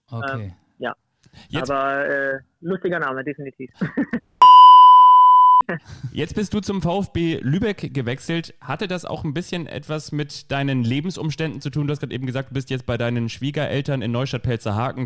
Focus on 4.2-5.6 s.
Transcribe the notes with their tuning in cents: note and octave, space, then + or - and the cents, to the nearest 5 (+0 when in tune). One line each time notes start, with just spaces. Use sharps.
B5 +20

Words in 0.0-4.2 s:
Okay. Ähm, ja. Jetzt- aber äh, lustiger Name, definitiv.